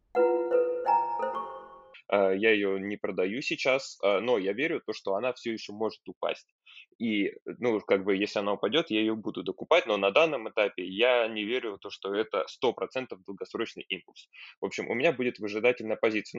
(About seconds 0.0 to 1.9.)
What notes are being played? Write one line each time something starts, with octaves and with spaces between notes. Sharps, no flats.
E4 F4 B4 F#5
A4 B4 C5
C5 D#5 G5 G#5 A#5
A4 C5
G4 C#6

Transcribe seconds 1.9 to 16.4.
э, я ее не продаю сейчас, но я верю в то, что она все еще может упасть. И, ну, как бы, если она упадет, я ее буду докупать, но на данном этапе я не верю в то, что это 100% долгосрочный импульс. В общем, у меня будет выжидательная позиция.